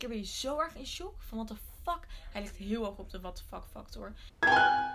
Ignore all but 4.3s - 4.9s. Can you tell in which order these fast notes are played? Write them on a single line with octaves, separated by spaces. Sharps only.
G#6 G5 G#5 F#6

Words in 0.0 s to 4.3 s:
keer ben je zo erg in shock van what the fuck. Hij ligt heel hoog op de what the fuck factor.